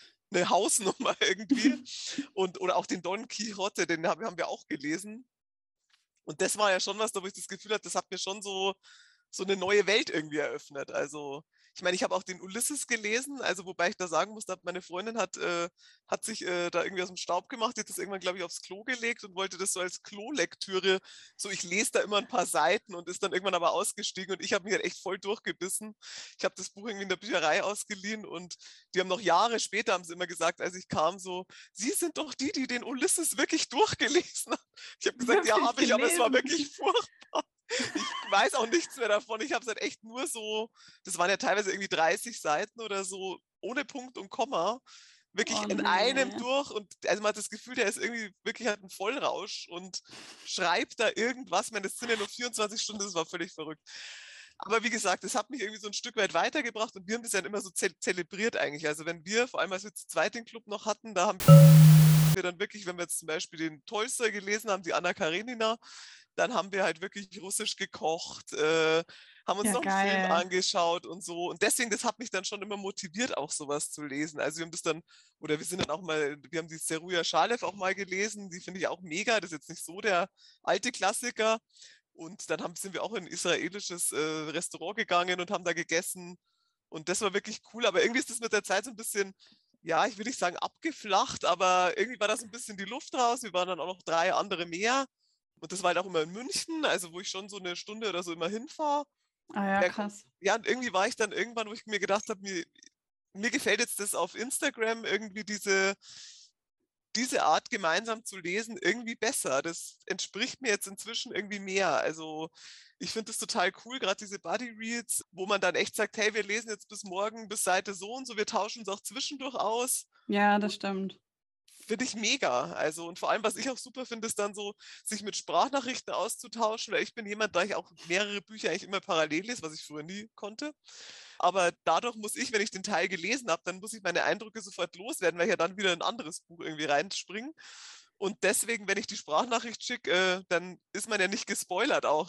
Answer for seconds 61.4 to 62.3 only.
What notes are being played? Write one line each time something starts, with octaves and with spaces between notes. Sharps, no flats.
D#3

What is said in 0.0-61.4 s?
eine Hausnummer irgendwie. und, oder auch den Don Quixote, den haben wir auch gelesen. Und das war ja schon was, da wo ich das Gefühl hatte, das hat mir schon so so eine neue Welt irgendwie eröffnet. Also ich meine, ich habe auch den Ulysses gelesen, also wobei ich da sagen muss, meine Freundin hat, äh, hat sich äh, da irgendwie aus dem Staub gemacht, die hat das irgendwann, glaube ich, aufs Klo gelegt und wollte das so als Klolektüre, so ich lese da immer ein paar Seiten und ist dann irgendwann aber ausgestiegen und ich habe mich halt echt voll durchgebissen. Ich habe das Buch irgendwie in der Bücherei ausgeliehen und die haben noch Jahre später, haben sie immer gesagt, als ich kam, so, Sie sind doch die, die den Ulysses wirklich durchgelesen haben. Ich habe gesagt, ja, habe ich, aber es war wirklich furchtbar ich weiß auch nichts mehr davon. Ich habe es halt echt nur so, das waren ja teilweise irgendwie 30 Seiten oder so, ohne Punkt und Komma, wirklich oh, in einem durch. Und also man hat das Gefühl, der ist irgendwie wirklich halt ein Vollrausch und schreibt da irgendwas. Ich meine, das sind ja nur 24 Stunden, das war völlig verrückt. Aber wie gesagt, es hat mich irgendwie so ein Stück weit weitergebracht und wir haben das ja immer so ze zelebriert eigentlich. Also wenn wir, vor allem als wir zu zweit den Club noch hatten, da haben